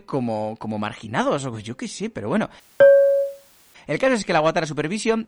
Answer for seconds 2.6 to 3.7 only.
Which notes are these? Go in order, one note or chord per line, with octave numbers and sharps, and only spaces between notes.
C#5